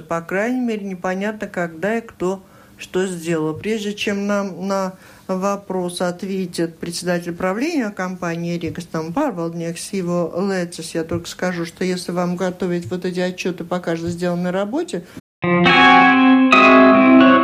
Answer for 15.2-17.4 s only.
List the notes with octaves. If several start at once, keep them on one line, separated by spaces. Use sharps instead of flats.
F3
C4 F#4 G4 G#5
C4
G#3 C4 F#4 E5 D#6
C4 E4
F#3 C5 C#5 C#6 F#6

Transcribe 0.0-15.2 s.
По крайней мере, непонятно, когда и кто что сделал. Прежде чем нам на вопрос ответит председатель правления компании Рикас там Парвалдникс, его Лецис, я только скажу, что если вам готовить вот эти отчеты по каждой сделанной работе,